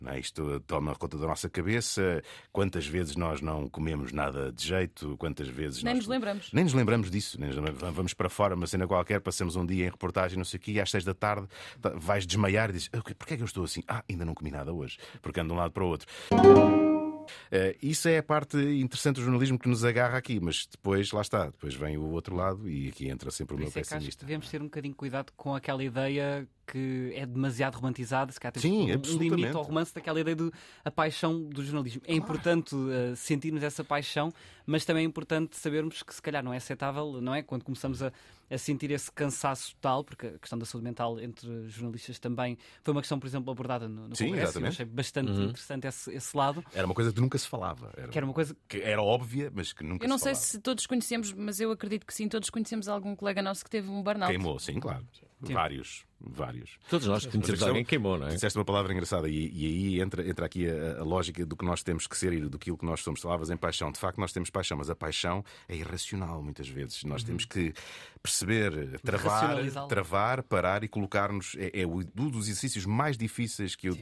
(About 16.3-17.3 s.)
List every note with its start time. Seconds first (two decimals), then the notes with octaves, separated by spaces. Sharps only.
16.31 A#3
16.37 F#4
16.44 G4
16.50 C#4
16.56 D#4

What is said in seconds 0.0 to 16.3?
Não é? Isto toma conta da nossa cabeça quantas vezes nós não comemos nada de jeito, quantas vezes nem nós... nos lembramos. Nem nos lembramos disso. Nem Vamos para fora, uma cena qualquer, passamos um dia em reportagem, não sei o quê, e às seis da tarde vais desmaiar e dizes: Porquê é que eu estou assim? Ah, ainda não comi nada hoje, porque ando de um lado para o outro.